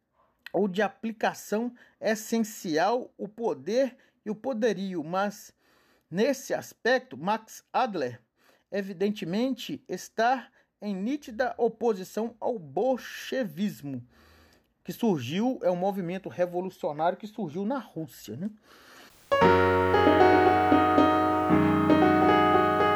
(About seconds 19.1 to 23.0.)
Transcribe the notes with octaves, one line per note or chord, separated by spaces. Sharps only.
C#5
F#2 F#3 A#4
G#4
D#4
F#4
D#4
F#4
D#4
D#4
F#2 D#3 G#3
D#4
F#4
F#4
G#4
F#4
G#4